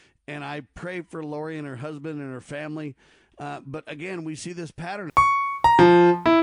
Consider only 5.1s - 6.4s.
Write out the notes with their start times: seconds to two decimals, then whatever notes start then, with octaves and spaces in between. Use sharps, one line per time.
5.17 C#6
5.64 A#5
5.79 F3
6.26 E4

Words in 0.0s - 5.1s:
And I pray for Lori and her husband and her family. Uh, but again, we see this pattern.